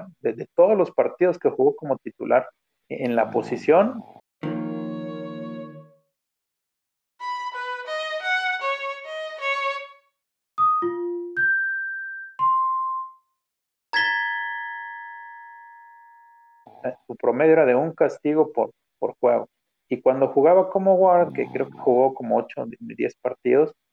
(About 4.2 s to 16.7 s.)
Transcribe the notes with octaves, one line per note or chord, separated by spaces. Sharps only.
D#3 F3 A#3 F4 C#5
B5
B4
D#5
F#5
C#5
D#5
C#5
D#6
F4
G6
C6
A#5 G#6 A6 B6 G7